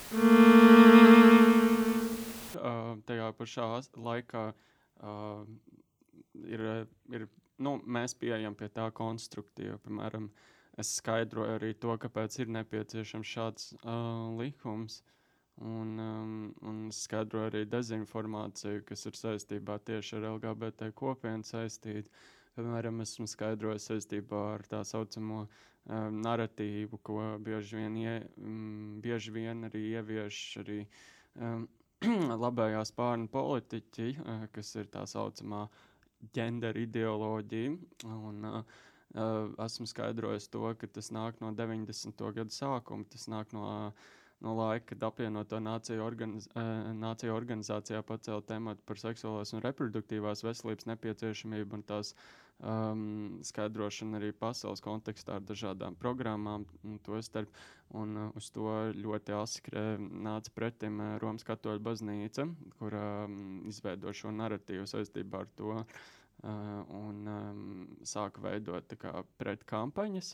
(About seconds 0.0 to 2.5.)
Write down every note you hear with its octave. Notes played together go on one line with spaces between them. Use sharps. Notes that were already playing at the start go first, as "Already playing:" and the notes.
A3 A#3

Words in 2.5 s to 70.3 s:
Uh, tajā pašā laikā uh, ir, ir, nu, mēs pieejam pie tā konstruktīvi. Piemēram, es skaidroju arī to, kāpēc ir nepieciešams šāds uh, likums. Un, um, un skaidroju arī dezinformāciju, kas ir saistībā tieši ar LGBT kopienu saistīta. Piemēram, esmu skaidrojis saistībā ar tā saucamo um, narratīvu, ko bieži vien, ie, um, bieži vien arī ievieš arī um, labējā spārna politiķi, uh, kas ir tā saucamā ģendera ideoloģija. Un, uh, esmu skaidrojis to, ka tas nāk no 90. gada sākuma, tas nāk no no laika, kad apvienoto nāciju, organiz, nāciju organizācijā pacēla tematu par seksuālās un reproduktīvās veselības nepieciešamību un tās um, skaidrošanu arī pasaules kontekstā ar dažādām programmām. To starp, un uh, uz to ļoti askre nāca pretim uh, Romas katoļu baznīca, kur um, izveido šo narratīvu saistībā ar to. Uh, un um, sāka veidot pretkampaņas.